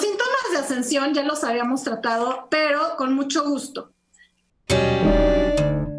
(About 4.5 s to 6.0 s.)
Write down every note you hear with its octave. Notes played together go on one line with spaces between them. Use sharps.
D#2 B2 F#3 G3 C#4 D#5
E1 D4 D#4 D5 D#5
D2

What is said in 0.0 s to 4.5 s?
síntomas de ascensión ya los habíamos tratado, pero con mucho gusto.